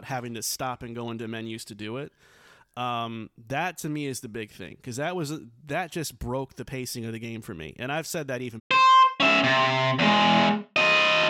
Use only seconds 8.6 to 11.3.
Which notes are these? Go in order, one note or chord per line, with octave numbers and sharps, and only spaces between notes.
C5
C#4 E5
C3
E2 G#3
C4 D#5